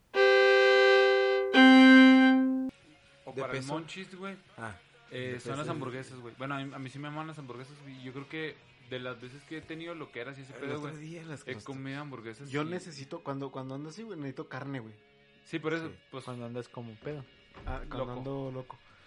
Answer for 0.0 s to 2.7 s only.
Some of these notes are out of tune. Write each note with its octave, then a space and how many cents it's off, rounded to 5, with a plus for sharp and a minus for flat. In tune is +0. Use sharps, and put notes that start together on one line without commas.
G4 +0 C5 -40
C4 +0 G5 +0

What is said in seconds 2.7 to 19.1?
o ¿De para peso? el monchis, güey, Ah, eh, son las hamburguesas, güey. Bueno, a mí, a mí sí me aman las hamburguesas, güey. Yo creo que de las veces que he tenido lo que era así ese El pedo, güey, he comido hamburguesas. Yo y- necesito, cuando, cuando ando así, güey, necesito carne, güey. Sí, por eso, Sí. pues... cuando andas como un pedo. Ah, cuando Loco. ando loco.